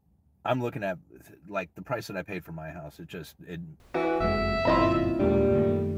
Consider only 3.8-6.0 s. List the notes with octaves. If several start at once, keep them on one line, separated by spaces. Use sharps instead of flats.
E3 F#4
F#1 F2 G#3 E5
G1 F#2 A#2 C4 E4 F4 D#5 B5
D#2 A#2 G3 G#3 A#3 D4
F#2 D#3 A3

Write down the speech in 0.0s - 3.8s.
I'm looking at like the price that I paid for my house. It just it